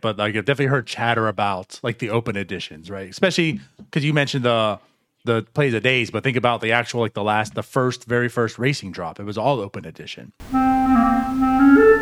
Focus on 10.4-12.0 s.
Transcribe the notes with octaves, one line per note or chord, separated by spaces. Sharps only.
C4
C4
A#3
C4
C4
C#4
A4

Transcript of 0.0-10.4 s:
But like I've definitely heard chatter about like the open editions, right? Especially because you mentioned the the plays of days, but think about the actual like the last, the first, very first racing drop. It was all open edition.